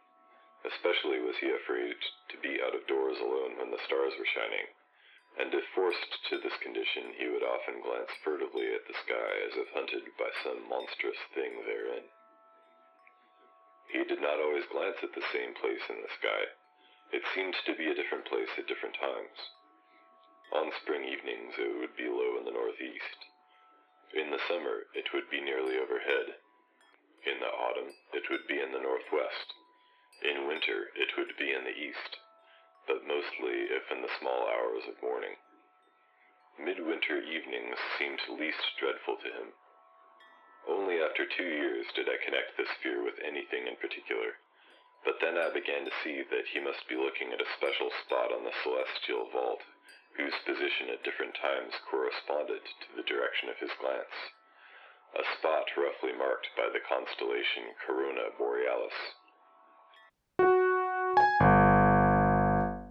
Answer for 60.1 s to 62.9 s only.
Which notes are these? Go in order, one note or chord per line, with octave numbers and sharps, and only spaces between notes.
F#4
G#5
G1